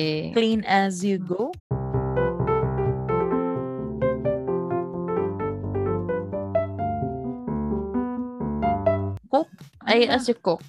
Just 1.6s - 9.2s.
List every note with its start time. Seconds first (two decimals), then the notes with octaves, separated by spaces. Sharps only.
1.71 C2
1.94 C2
2.16 F3 B4
2.39 C2
2.47 A4
2.62 C2
2.78 G4
2.86 C2
3.09 F3 A4
3.20 G4
3.31 C4 A4
3.55 C3
3.78 D2
4.02 C3 C5
4.24 C3 D5
4.47 F3 G4
4.70 C3 F4
4.94 F3
5.08 A4
5.17 G2 G4
5.40 G1 A4
5.63 G1
5.75 G4
5.86 F3 A4
6.09 G2 B4
6.32 G2 D5
6.55 G2 E5
6.79 D2 F5
7.01 C3
7.24 B3
7.47 D2
7.71 G3
7.94 B3
8.17 B3
8.40 D2
8.62 G2 F5
8.86 G2 E5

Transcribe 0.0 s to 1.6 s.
Clean as you go.